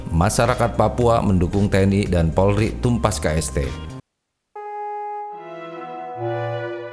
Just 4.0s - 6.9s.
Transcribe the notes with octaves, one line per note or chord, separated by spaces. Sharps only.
G#4
E3 F4 E5
B3
A#2 B4 D5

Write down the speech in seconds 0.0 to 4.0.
Masyarakat Papua mendukung TNI dan Polri tumpas KST.